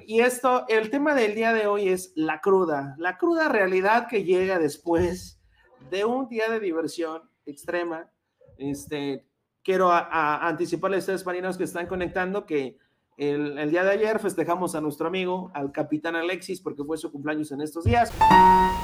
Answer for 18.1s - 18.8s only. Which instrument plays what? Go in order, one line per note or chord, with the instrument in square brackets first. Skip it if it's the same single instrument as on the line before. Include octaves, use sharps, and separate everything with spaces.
[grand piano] A5
F#3 A#5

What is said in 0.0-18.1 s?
y esto, el tema del día de hoy es la cruda, la cruda realidad que llega después de un día de diversión extrema. Este, quiero a- a anticiparles a ustedes, marinos que están conectando, que el, el día de ayer festejamos a nuestro amigo, al capitán Alexis, porque fue su cumpleaños en estos días.